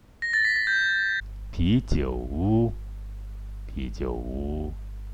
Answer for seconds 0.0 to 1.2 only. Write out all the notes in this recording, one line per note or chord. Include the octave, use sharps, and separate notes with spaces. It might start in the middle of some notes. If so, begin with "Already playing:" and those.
A#6
A6
B6
A6
G6